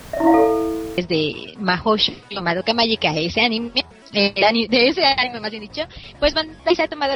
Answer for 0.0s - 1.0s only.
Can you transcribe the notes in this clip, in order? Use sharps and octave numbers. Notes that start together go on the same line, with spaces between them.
E5
E4
F5
A4